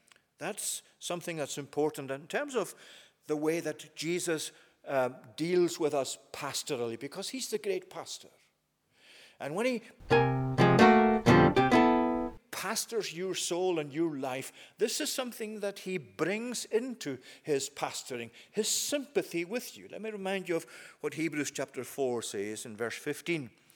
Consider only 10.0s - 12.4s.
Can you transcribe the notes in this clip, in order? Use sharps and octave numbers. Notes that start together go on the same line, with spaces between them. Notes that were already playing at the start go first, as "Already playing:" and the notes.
C3 A#4 G#5
C3 F3 G#3
A3 A#3 F#4 A#4
F2 B2 D3 D#3 F3 G3
C3 G4
B3 E4 A4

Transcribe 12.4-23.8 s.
pastors your soul and your life, this is something that he brings into his pastoring, his sympathy with you. Let me remind you of what Hebrews chapter 4 says in verse 15.